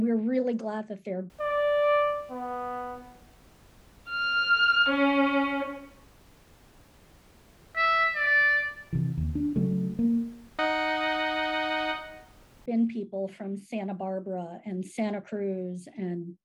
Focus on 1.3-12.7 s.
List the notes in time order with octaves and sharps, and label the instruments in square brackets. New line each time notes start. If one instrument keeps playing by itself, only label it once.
[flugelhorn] D5
B3
[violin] F6
C#4
[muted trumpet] E5
D5
[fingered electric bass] C3 E3
D#2
D4
C#3 F#3 A3
A#3
[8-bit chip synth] D#4 D#5 F#5